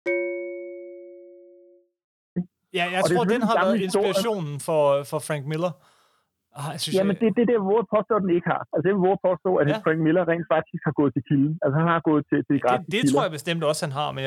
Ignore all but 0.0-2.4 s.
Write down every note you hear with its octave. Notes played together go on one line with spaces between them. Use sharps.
F4 C#5 C#7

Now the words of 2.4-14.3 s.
Ikke? Ja, jeg og tror, den har været inspirationen for, for Frank Miller. Ah, synes, Jamen, det, det er det, hvor påstår, den ikke har. Altså, det er hvor påstår, at ja. Frank Miller rent faktisk har gået til kilden. Altså, han har gået til, til det, det tror jeg bestemt også, han har, men